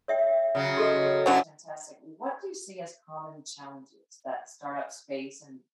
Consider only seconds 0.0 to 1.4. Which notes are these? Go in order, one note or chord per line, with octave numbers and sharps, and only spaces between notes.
C#5 E5 G5
C#3 F#3
F#4 A4 D#5
D3 F#3 C#4 D4 E4